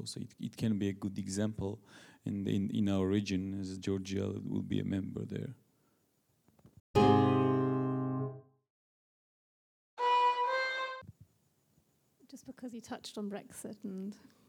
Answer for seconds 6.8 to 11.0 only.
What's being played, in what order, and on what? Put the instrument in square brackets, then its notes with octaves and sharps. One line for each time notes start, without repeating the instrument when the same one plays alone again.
[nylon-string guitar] G#2 C3 G#4
[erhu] B4
C5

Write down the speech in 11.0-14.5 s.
Just because you touched on Brexit and